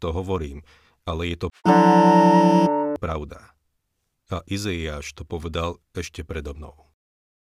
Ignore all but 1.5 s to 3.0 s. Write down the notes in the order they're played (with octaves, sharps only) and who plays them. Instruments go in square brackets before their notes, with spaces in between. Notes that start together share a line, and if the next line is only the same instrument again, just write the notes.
[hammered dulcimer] D3 A4 F#5 [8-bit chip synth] F3 F#3 E4 [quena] A#5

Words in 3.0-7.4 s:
pravda. A Izeiáš to povedal ešte predo mnou.